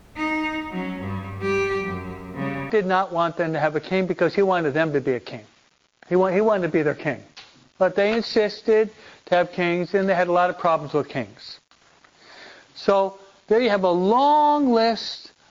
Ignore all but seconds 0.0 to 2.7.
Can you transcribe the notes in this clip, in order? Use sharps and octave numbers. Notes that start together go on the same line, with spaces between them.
D#4
F#3 C#4
G2 G3
G3 G4
F#2
C#3 G3